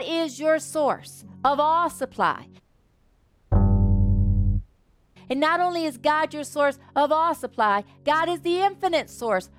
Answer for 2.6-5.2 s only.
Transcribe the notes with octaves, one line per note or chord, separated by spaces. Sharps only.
F1 G2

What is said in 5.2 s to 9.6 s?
And not only is God your source of all supply, God is the infinite source